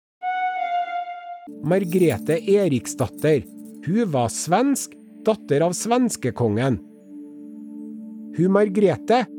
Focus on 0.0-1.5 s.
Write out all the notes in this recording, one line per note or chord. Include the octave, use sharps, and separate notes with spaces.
F#5
F5